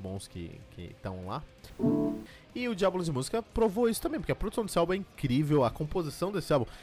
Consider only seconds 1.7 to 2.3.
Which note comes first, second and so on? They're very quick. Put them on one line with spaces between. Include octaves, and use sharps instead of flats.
F#3 A3 D3 E4